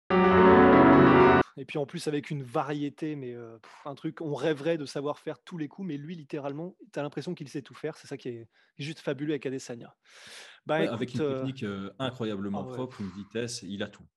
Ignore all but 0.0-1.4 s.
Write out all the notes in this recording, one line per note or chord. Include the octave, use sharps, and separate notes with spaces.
F#3 G4
F#4
F#2
A3
C#4
F#1 B3
C#3 E4
F#3 F#4
G4
F#2
F#4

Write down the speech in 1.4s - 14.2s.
Et puis en plus avec une variété, mais euh, un truc, on rêverait de savoir faire tous les coups, mais lui littéralement, tu as l'impression qu'il sait tout faire. C'est ça qui est juste fabuleux avec Adesanya. Bah, avec une euh, technique incroyablement ah propre, une vitesse, il a tout.